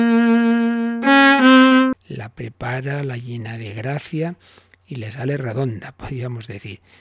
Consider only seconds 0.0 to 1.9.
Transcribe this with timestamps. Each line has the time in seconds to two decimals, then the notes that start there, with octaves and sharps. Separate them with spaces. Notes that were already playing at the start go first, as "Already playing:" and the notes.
Already playing: A#3
1.04 C#4
1.41 C4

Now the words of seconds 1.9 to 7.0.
la prepara, la llena de gracia y le sale redonda, podríamos decir.